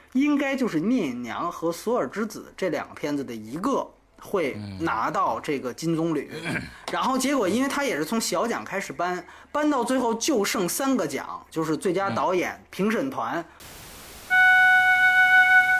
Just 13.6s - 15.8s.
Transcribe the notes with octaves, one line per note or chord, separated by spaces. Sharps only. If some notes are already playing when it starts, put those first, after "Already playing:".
F#5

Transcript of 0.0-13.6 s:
应该就是《聂隐娘》和《索尔之子》这两个片子的一个会拿到这个金棕榈，然后结果因为他也是从小奖开始颁，颁到最后就剩三个奖，就是最佳导演、评审团。